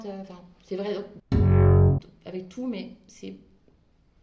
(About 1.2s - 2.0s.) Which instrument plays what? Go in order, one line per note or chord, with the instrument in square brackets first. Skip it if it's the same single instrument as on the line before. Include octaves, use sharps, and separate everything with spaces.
[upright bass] F#1